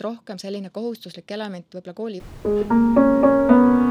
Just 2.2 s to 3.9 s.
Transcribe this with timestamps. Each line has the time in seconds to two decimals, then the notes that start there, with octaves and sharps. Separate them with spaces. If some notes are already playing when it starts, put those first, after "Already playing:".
2.45 G#3
2.61 G#3
2.70 A#3
2.96 C#4
3.23 C#4
3.49 B3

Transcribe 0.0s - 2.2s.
rohkem selline kohustuslik element võib-olla kooli